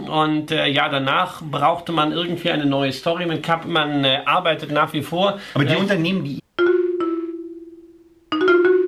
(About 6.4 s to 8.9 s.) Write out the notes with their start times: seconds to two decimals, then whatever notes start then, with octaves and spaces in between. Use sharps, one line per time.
6.59 F4
6.66 F#4
7.00 E4
8.32 D#4
8.41 F#4
8.48 F4
8.65 F#4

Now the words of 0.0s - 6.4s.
und äh, ja, danach brauchte man irgendwie eine neue Story. Man, man äh, arbeitet nach wie vor. Aber die Unternehmen, die